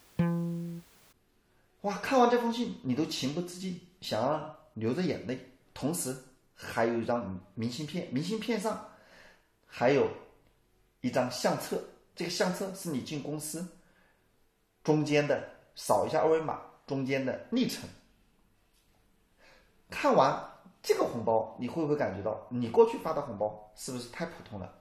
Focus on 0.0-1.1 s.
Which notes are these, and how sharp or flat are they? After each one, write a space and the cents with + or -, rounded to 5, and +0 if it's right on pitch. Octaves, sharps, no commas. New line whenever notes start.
F3 -45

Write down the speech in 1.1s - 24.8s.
哇，看完这封信，你都情不自禁想要流着眼泪。同时还有一张明信片，明信片上还有一张相册，这个相册是你进公司。中间的扫一下二维码，中间的历程。看完这个红包你会不会感觉到，你过去发的红包是不是太普通了？